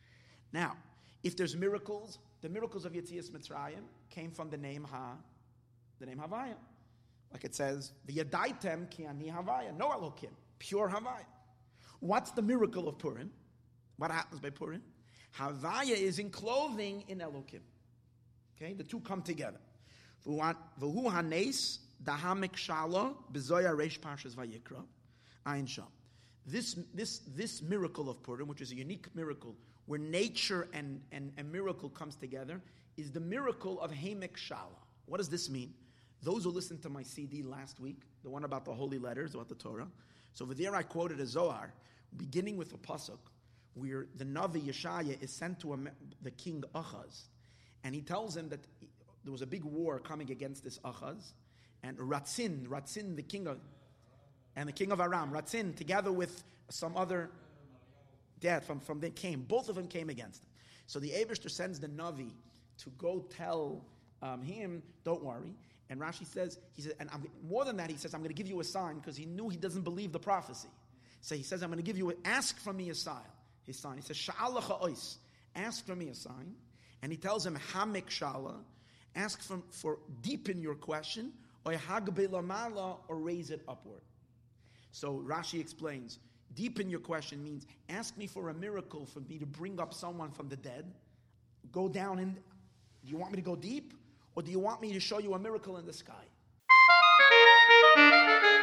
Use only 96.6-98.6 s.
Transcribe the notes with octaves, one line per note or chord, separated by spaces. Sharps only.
C6
F5
D#6
C#5
A#4
A#5
A#4
D#5
D4
F5
A4
G#4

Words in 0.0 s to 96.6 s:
Now, if there's miracles, the miracles of Yetzias Mitzrayim came from the name Ha, the name Havaya. Like it says, the ki ani Havaya, no Elokim, pure Havaya. What's the miracle of Purim? What happens by Purim? Havaya is in clothing in Elokim. Okay, the two come together. This, this, this miracle of Purim, which is a unique miracle, where nature and, and, and miracle comes together, is the miracle of Hamek Shala. What does this mean? Those who listened to my CD last week, the one about the holy letters, about the Torah, so over there I quoted a Zohar, beginning with a pasuk, where the Navi Yeshaya is sent to a, the king Achaz, and he tells him that there was a big war coming against this Achaz, and Ratzin, Ratzin, the king of, and the king of Aram, Ratzin, together with some other dad from, from them came. Both of them came against him. So the Abishter sends the Navi to go tell um, him, don't worry. And Rashi says, he says, and I'm, more than that, he says, I'm going to give you a sign because he knew he doesn't believe the prophecy. So he says, I'm going to give you, a, ask from me a sign. His sign. He says, ois, ask from me a sign. And he tells him, Hamik ask for, for deepen your question, or raise it upward. So Rashi explains, deepen your question means ask me for a miracle for me to bring up someone from the dead. Go down and do you want me to go deep? Or do you want me to show you a miracle in the sky?